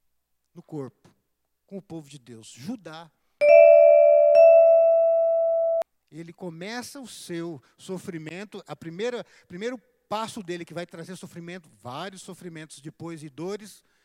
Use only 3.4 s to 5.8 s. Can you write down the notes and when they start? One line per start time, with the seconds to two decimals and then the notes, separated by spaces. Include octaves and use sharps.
3.41 D5
3.49 E5
4.35 E5